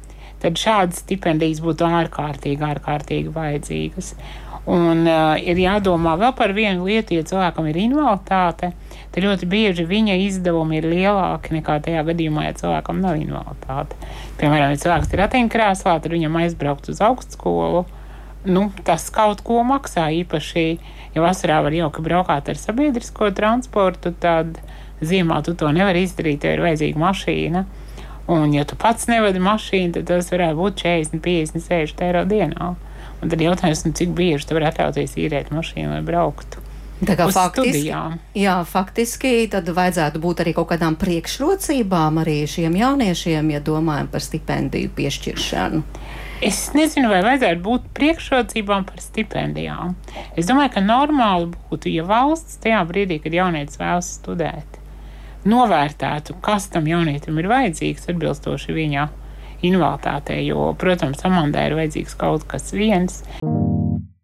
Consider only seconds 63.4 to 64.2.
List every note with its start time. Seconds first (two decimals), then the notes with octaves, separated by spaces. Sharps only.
63.42 D#3
63.47 A#3
63.51 G#2
63.55 G3
63.59 F2